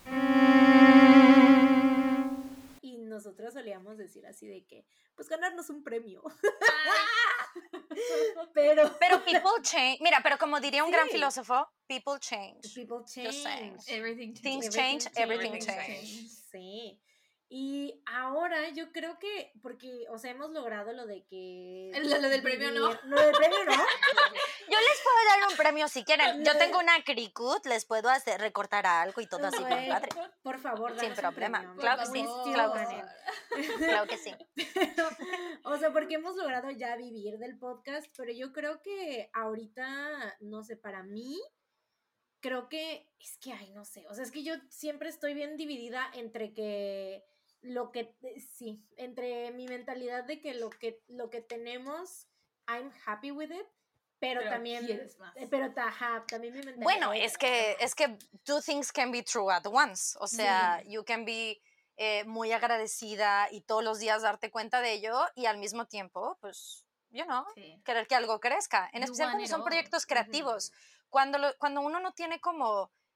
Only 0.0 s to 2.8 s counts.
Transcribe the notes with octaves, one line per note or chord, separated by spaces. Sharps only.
C4 C#4